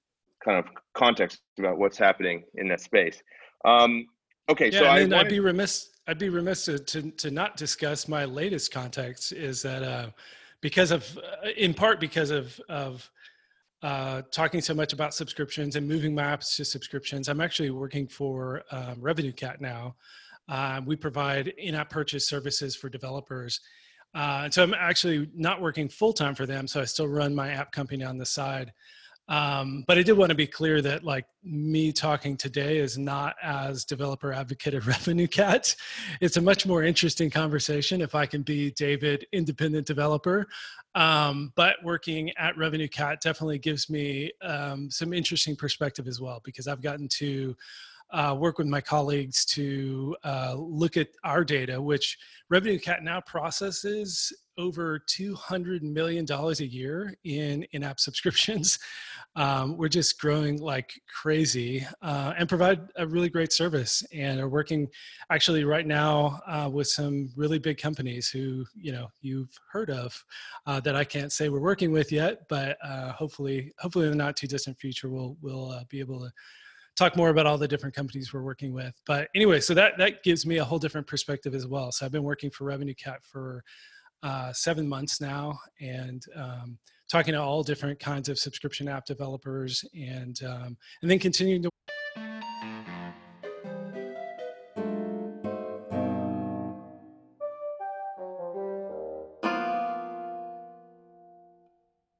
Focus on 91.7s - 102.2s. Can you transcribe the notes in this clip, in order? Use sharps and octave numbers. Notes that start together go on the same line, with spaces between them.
D5
A3
A#5
A2
F2
G#4 B4 C5 D5
E3 G3 C5
B3 G4 E5
F5
B4 D#5
F#3 G#3 A3 D4 F4
A3 D#4 F#4 C5
G2 B2 D#3 C4 D#4
D5
G5
F#3
F3
G3
D#2
F3 A#3 B3 F4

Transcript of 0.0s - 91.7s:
kind of context about what's happening in that space. Um, okay, yeah, so I wanted... I'd be remiss I'd be remiss to, to, to not discuss my latest context is that uh, because of uh, in part because of of uh, talking so much about subscriptions and moving my apps to subscriptions, I'm actually working for um, RevenueCat now. Uh, we provide in-app purchase services for developers. Uh, so I'm actually not working full time for them, so I still run my app company on the side. Um, but I did want to be clear that like me talking today is not as developer advocate of revenue RevenueCat. It's a much more interesting conversation if I can be David, independent developer. Um, but working at RevenueCat definitely gives me um, some interesting perspective as well because I've gotten to uh, work with my colleagues to uh, look at our data, which RevenueCat now processes over $200 million a year in in-app subscriptions. Um, we're just growing like crazy uh, and provide a really great service and are working actually right now uh, with some really big companies who, you know, you've heard of uh, that I can't say we're working with yet, but uh, hopefully, hopefully in the not too distant future, we'll, we'll uh, be able to talk more about all the different companies we're working with. But anyway, so that that gives me a whole different perspective as well. So I've been working for RevenueCat for uh, seven months now, and um, talking to all different kinds of subscription app developers, and um, and then continuing to